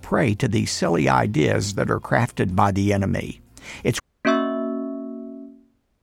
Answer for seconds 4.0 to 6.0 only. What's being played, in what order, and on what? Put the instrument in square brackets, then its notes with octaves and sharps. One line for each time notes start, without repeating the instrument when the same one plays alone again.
[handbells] A#3 C#4 F#4 E5 C#6 E6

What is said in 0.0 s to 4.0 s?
prey to these silly ideas that are crafted by the enemy. It's